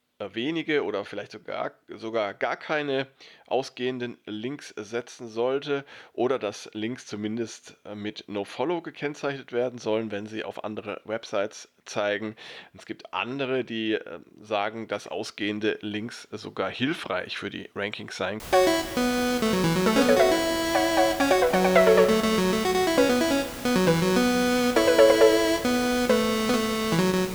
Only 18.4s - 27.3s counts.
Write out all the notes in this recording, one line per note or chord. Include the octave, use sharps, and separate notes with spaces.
F#4 C#5 F#5
E4
B3
A3
F#3
E3
F#3
A3 A4
B3 C#4 B4
A4 C#5
F#4 B4 E5
E4
C#5 F#5
C#5 F#5
C#4 C#5 F#5
F#4 C#5 F#5
B4 E5
F#3 C#5 F#5
C#5 F#5
B4 E5
A4 C#5
A4 C#5
A3
A3
F#3
A3
F#4
F#4
E4
C#4 B4
B3
E4
C#4
B3
F#3
E3 B4
F#3
B3
E4 A4 C#5
B4
A4 C#5
B4 E5
A4 C#5
B3
A3 B4
B3
A3
E3
F#3
F#3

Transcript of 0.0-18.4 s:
wenige oder vielleicht sogar, sogar gar keine ausgehenden Links setzen sollte oder dass Links zumindest äh, mit NoFollow gekennzeichnet werden sollen, wenn sie auf andere Websites zeigen. Es gibt andere, die äh, sagen, dass ausgehende Links sogar hilfreich für die Rankings sein